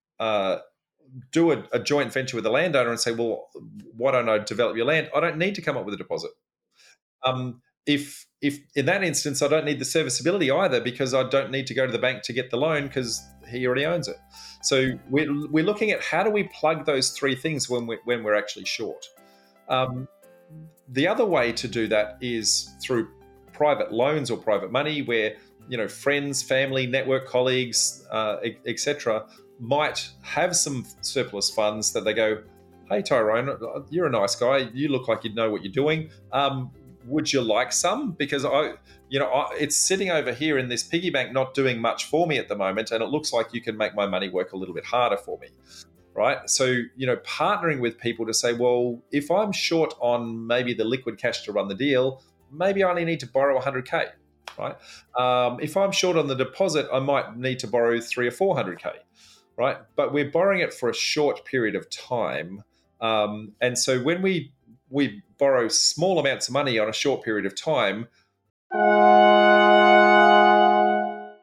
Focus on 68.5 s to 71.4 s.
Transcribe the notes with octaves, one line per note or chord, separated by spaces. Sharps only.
G#3 F4 F#5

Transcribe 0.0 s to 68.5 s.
uh, do a, a, joint venture with the landowner and say, well, why don't I develop your land? I don't need to come up with a deposit. Um, if if in that instance I don't need the serviceability either because I don't need to go to the bank to get the loan because he already owns it. So we're, we're looking at how do we plug those three things when we when we're actually short. Um, the other way to do that is through private loans or private money, where you know friends, family, network colleagues, uh, etc., might have some surplus funds that they go, "Hey Tyrone, you're a nice guy. You look like you know what you're doing. Um, would you like some? Because I, you know, I, it's sitting over here in this piggy bank, not doing much for me at the moment, and it looks like you can make my money work a little bit harder for me." Right. So, you know, partnering with people to say, well, if I'm short on maybe the liquid cash to run the deal, maybe I only need to borrow 100K, right? Um, if I'm short on the deposit, I might need to borrow three or 400K, right? But we're borrowing it for a short period of time. Um, and so when we we borrow small amounts of money on a short period of time,